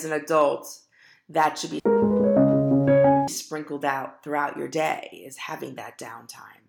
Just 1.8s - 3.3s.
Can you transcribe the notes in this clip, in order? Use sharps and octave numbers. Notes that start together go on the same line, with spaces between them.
G#3 A#4
G#3
B4
G#3 C#5
C#3 D#5
C#3
C#3
C#3 C#5
C#4 G#5